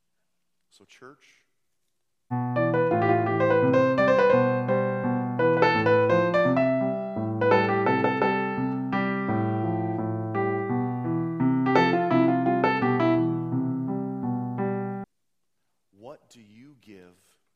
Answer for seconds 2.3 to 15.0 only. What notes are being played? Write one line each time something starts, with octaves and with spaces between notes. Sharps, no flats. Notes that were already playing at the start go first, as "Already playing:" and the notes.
Already playing: B2
E3 D5
B4
A2 F4
G4
F4
E3 G4
C5
B4
C3
C5
G3 D5
C5
B4
B2 C5
G3 C5
B2
E3 B4
B4
A4
A2
B4
F3 C5
D5
C3
E5
G3
A2
B4
G3 A4
G4
C3 A4
A4
G3 A4
C3
G3 G4
A2
F3
A2
G3 G4
B2
E3
C3
G4
F3 A4
F4
C3 E4
F4
G3 F4
A4
B2 G4
E4
E3
C3
G3
B2
G3